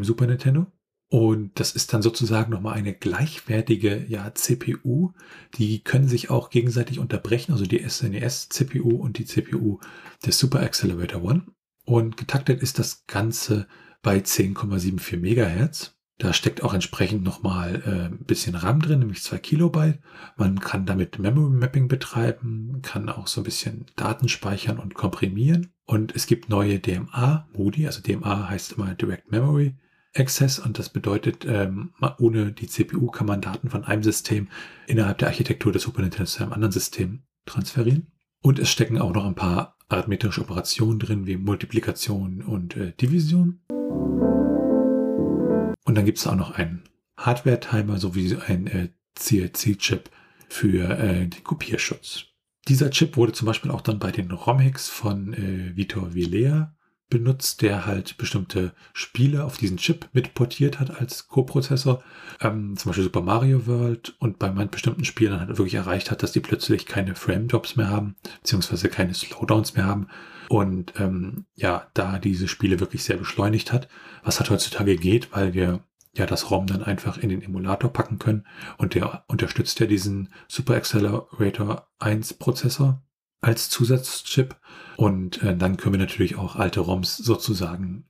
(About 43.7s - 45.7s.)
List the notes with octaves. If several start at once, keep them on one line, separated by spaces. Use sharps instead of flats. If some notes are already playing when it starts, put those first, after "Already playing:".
Already playing: B3 D4
D2 C3 F#3
B3
A3 C4
B3 D4
C4 E4
A3 C4
E2 D3 F#3
B3
A3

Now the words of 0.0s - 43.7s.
Super Nintendo. Und das ist dann sozusagen nochmal eine gleichwertige ja, CPU. Die können sich auch gegenseitig unterbrechen, also die SNES-CPU und die CPU des Super Accelerator One. Und getaktet ist das Ganze bei 10,74 Megahertz. Da steckt auch entsprechend nochmal äh, ein bisschen RAM drin, nämlich zwei Kilobyte. Man kann damit Memory Mapping betreiben, kann auch so ein bisschen Daten speichern und komprimieren. Und es gibt neue DMA-Modi, also DMA heißt immer Direct Memory Access und das bedeutet, ähm, ohne die CPU kann man Daten von einem System innerhalb der Architektur des Super Nintendo zu einem anderen System transferieren. Und es stecken auch noch ein paar arithmetische Operationen drin, wie Multiplikation und äh, Division.